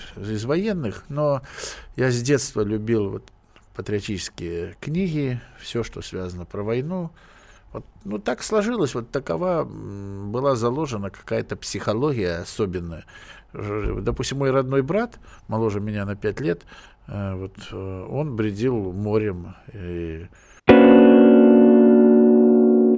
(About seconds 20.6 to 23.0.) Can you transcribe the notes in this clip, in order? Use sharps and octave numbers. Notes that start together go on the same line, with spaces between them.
A#3 C#4 D4 F#4 B4 C5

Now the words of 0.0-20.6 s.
из военных, но я с детства любил вот патриотические книги, все, что связано про войну. Вот, ну, так сложилось, вот такова была заложена какая-то психология особенная. Допустим, мой родной брат, моложе меня на 5 лет, э, вот, э, он бредил морем и